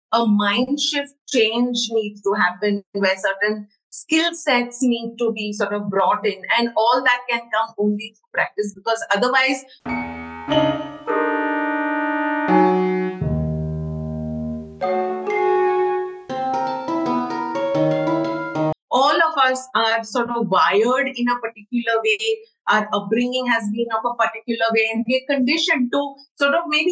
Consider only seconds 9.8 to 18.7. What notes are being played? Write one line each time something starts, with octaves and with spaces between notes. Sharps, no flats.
E2 C#7
C#3 D4 D#4 F#7
D4 D#4 G4 A4 A#4
F#3 D#4 C#5 G#5
D#2
A3 F#4 C#5 F#5 D#6
F#4 G#4 G#5 C7
C4
A#4
A5
E4
B3
A#4
C#5
D#3
F5
E4
F5
D#3